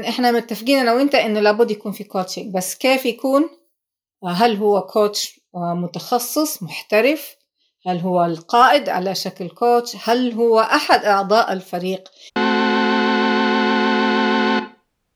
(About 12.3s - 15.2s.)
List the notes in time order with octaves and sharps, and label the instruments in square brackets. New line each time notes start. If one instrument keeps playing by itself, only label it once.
[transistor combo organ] A3 C4 F#4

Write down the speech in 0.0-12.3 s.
إحنا متفقين أنا وأنت إنه لابد يكون في coaching بس كيف يكون؟ هل هو coach متخصص محترف؟ هل هو القائد على شكل coach؟ هل هو أحد أعضاء الفريق